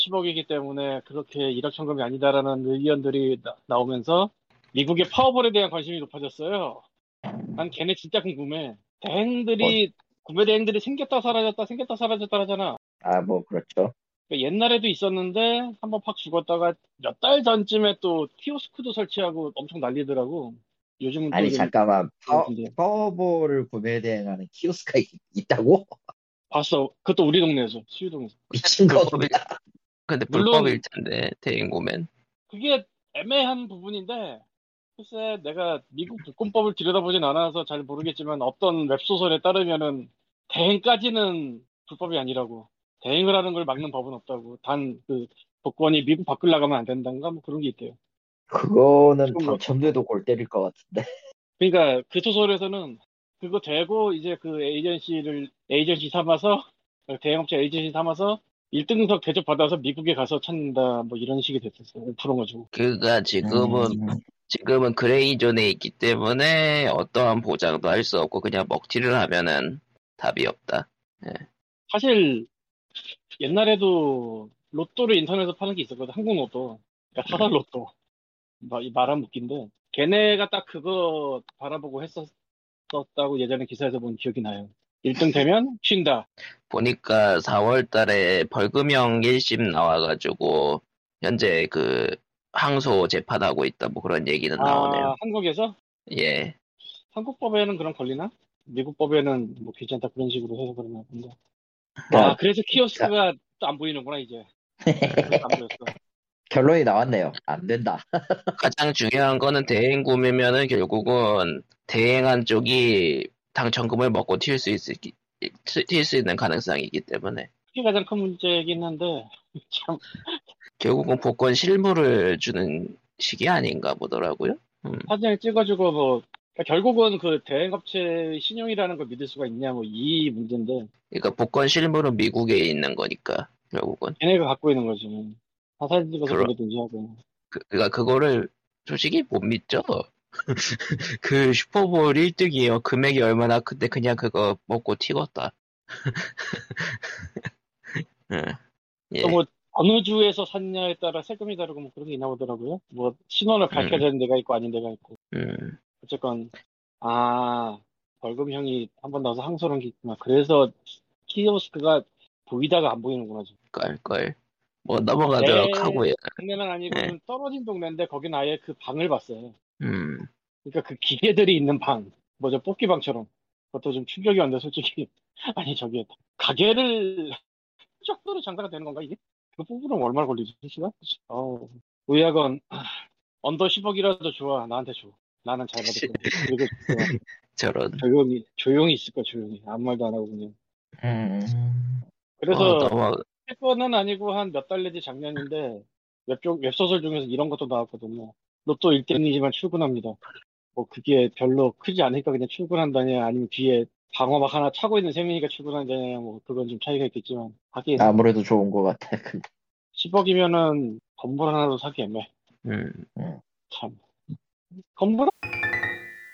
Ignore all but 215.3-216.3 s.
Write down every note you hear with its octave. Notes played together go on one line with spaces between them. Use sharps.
D#7
D7
A6
B6
A#6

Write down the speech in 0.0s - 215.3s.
10억이기 때문에 그렇게 일확천금이 아니다라는 의견들이 나, 오면서 미국의 파워볼에 대한 관심이 높아졌어요. 난 걔네 진짜 궁금해. 대행들이 구매 대행들이 생겼다 사라졌다 생겼다 사라졌다 하잖아. 아, 뭐, 그렇죠. 그러니까 옛날에도 있었는데 한번 팍 죽었다가 몇달 전쯤에 또 키오스크도 설치하고 엄청 난리더라고. 요즘은 또 아니, 좀 잠깐만. 파워, 근데 파워볼을 구매 대행하는 키오스크가 있- 있다고? 봤어. 그것도 우리 동네에서 수유동에서. 미친 거. 불법이, 근데 불법일 텐데, 대리 구매. 그게 애매한 부분인데 글쎄 내가 미국 복권법을 들여다보진 않아서 잘 모르겠지만 어떤 웹소설에 따르면은 대행까지는 불법이 아니라고. 대행을 하는 걸 막는 법은 없다고. 단그 복권이 미국 밖을 나가면 안 된다는가 뭐 그런 게 있대요. 그거는. 당첨돼도 골 때릴 것 같은데. 그러니까 그 소설에서는 그거 되고 이제 그 에이전시를 에이전시 삼아서 대행업체 에이전시 삼아서 1등석 대접 받아서 미국에 가서 찾는다 뭐 이런 식이 됐었어. 5%가 지고. 그가 지금은 음, 지금은 gray zone에 있기 때문에 어떠한 보장도 할수 없고 그냥 먹튀를 하면은 답이 없다. 사실 옛날에도 로또를 인터넷에서 파는 게 있었거든 한국 로또 그러니까 사설 로또 말은 웃긴데 걔네가 딱 그거 바라보고 했었다고 예전에 기사에서 본 기억이 나요. 1등 되면 쉰다. 보니까 4월 달에 벌금형 1심 나와가지고 현재 그 항소 재판하고 있다 뭐 그런 얘기는 나오네요. 아 한국에서? 예. 한국 법에는 그럼 걸리나? 미국 법에는 뭐 괜찮다 그런 식으로 해서 그러나 본데. 아 그러니까 그래서 키오스크가 또안 보이는구나 이제. 그래서 안 보였어 결론이 나왔네요. 안 된다. 가장 중요한 거는 대행 구매면은 결국은 대행한 쪽이 당첨금을 먹고 튈수 있을 튈수 있는 가능성이기 때문에 그게 가장 큰 문제이긴 한데 참 결국은 복권 실물을 주는 식이 아닌가 보더라고요. 음. 사진을 찍어주고 뭐 그러니까 결국은 그 대행업체 신용이라는 걸 믿을 수가 있냐 뭐이 문제인데 그러니까 복권 실물은 미국에 있는 거니까 결국은 걔네가 갖고 있는 거지 다 사진 찍어서 그럼. 보내든지 하고 그, 그러니까 그거를 솔직히 못 믿죠. 그 슈퍼볼 1등이요. 금액이 얼마나 큰데 그냥 그거 먹고 튀었다. 예. 예. 또뭐 어느 주에서 샀냐에 따라 세금이 다르고 뭐 그런 게 있나 보더라고요 뭐 신원을 밝혀야 되는 데가 있고 아닌 데가 있고 음, 어쨌건 아 벌금형이 한번 나와서 항소한 게 있구나 그래서 키오스크가 보이다가 안 보이는구나 지금 깔깔. 뭐 넘어가도록 네. 하고요. 동네는 아니고 네. 좀 떨어진 동네인데 거긴 아예 그 방을 봤어요 음, 그러니까 그 기계들이 있는 방, 뭐죠, 뽑기 방처럼. 그것도 좀 충격이 왔는데, 솔직히. 아니, 저기, 가게를, 정도로 장사가 되는 건가, 이게? 그거 뽑으면 얼마나 걸리지, 시간? 어우, 의학원, 아, 언더 10억이라도 좋아, 나한테 줘. 나는 잘 받을 거야. 그리고. 저런. 조용히, 조용히 있을 거야, 조용히. 아무 말도 안 하고 그냥. 음, 그래서, 어, 넘어, 건 아니고 한몇달 내지 작년인데, 웹쪽, 웹소설 중에서 이런 것도 나왔거든요. 로또 1등이지만 출근합니다. 뭐 그게 별로 크지 않으니까 그냥 출근한다냐, 아니면 뒤에 방어막 하나 차고 있는 셈이니까 출근한다냐, 뭐 그건 좀 차이가 있겠지만, 하긴 아무래도 좋은 것 같아. 근데 10억이면은 건물 하나도 사기 애매. 음, 참. 건물